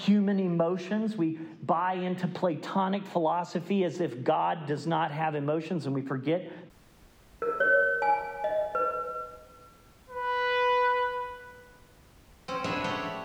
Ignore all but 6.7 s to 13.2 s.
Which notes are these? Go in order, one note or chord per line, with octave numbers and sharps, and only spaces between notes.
A#4
C#5
G#5
D#5
B4
B4
C4 C#4
D4 F#4 G#4 B4 C#5 E5
A3 G4 C#5 F#5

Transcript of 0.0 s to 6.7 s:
human emotions. We buy into Platonic philosophy as if God does not have emotions, and we forget